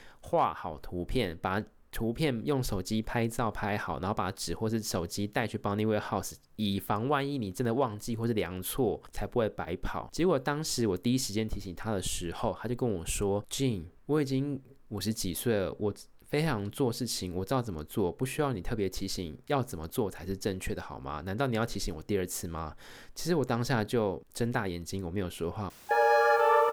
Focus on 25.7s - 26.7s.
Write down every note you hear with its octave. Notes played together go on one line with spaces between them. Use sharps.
A#4 D5 G#5
A4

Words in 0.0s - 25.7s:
画好图片，把。图片用手机拍照拍好，然后把纸或是手机带去帮那位 house，以防万一你真的忘记或是量错，才不会白跑。结果当时我第一时间提醒他的时候，他就跟我说：“Jean，我已经五十几岁了，我 非常做事情，我知道怎么做，不需要你特别提醒要怎么做才是正确的，好吗？难道你要提醒我第二次吗？其实我当下就睁大眼睛，我没有说话。